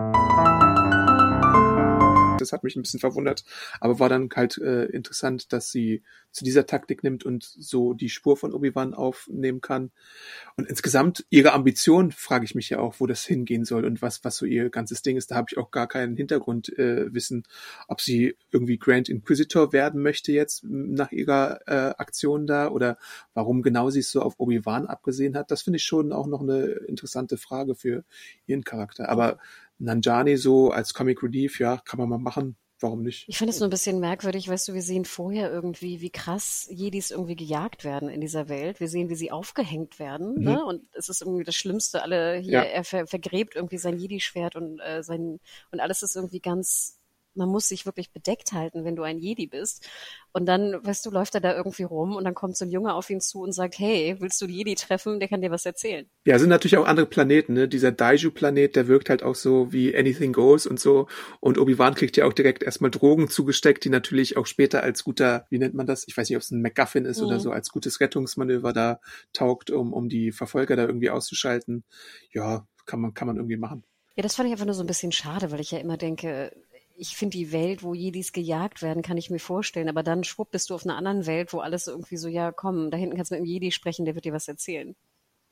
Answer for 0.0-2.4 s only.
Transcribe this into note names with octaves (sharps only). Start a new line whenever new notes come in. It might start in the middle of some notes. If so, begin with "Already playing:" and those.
Already playing: A2
E2 B5
B5
E3
E6
G2 E6
E6
G2
F#6
C4 E6
E6
C2
D6
A3 C6
G2
G1 C6
C6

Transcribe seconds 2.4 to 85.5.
Das hat mich ein bisschen verwundert, aber war dann halt äh, interessant, dass sie zu dieser Taktik nimmt und so die Spur von Obi-Wan aufnehmen kann. Und insgesamt ihre Ambition frage ich mich ja auch, wo das hingehen soll und was, was so ihr ganzes Ding ist. Da habe ich auch gar keinen Hintergrundwissen, äh, ob sie irgendwie Grand Inquisitor werden möchte jetzt nach ihrer äh, Aktion da oder warum genau sie es so auf Obi-Wan abgesehen hat. Das finde ich schon auch noch eine interessante Frage für ihren Charakter. Aber Nanjani so als Comic Relief, ja, kann man mal machen. Warum nicht? Ich finde es nur ein bisschen merkwürdig, weißt du, wir sehen vorher irgendwie, wie krass Jedis irgendwie gejagt werden in dieser Welt. Wir sehen, wie sie aufgehängt werden, mhm. ne? Und es ist irgendwie das Schlimmste. Alle hier, ja. er ver vergräbt irgendwie sein Jedi-Schwert und äh, sein und alles ist irgendwie ganz man muss sich wirklich bedeckt halten, wenn du ein Jedi bist. Und dann, weißt du, läuft er da irgendwie rum und dann kommt so ein Junge auf ihn zu und sagt, hey, willst du Jedi treffen? Der kann dir was erzählen. Ja, sind natürlich auch andere Planeten, ne? Dieser Daiju-Planet, der wirkt halt auch so wie Anything Goes und so. Und Obi-Wan kriegt ja auch direkt erstmal Drogen zugesteckt, die natürlich auch später als guter, wie nennt man das? Ich weiß nicht, ob es ein MacGuffin ist mhm. oder so, als gutes Rettungsmanöver da taugt, um, um die Verfolger da irgendwie auszuschalten. Ja, kann man, kann man irgendwie machen. Ja, das fand ich einfach nur so ein bisschen schade, weil ich ja immer denke, ich finde die Welt, wo Jedis gejagt werden, kann ich mir vorstellen. Aber dann schwupp bist du auf einer anderen Welt, wo alles irgendwie so, ja, komm, da hinten kannst du mit einem Jedi sprechen, der wird dir was erzählen.